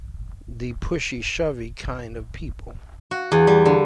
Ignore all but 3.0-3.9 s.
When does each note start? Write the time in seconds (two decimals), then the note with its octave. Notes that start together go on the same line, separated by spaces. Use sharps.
3.11 F#4
3.32 E2
3.47 G3
3.66 D3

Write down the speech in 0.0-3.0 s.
the pushy, shovey kind of people.